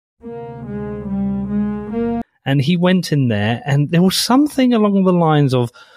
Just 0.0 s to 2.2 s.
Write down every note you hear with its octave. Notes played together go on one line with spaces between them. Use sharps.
D2 C3 A#3
G#3
G3
G#3
G1 A#3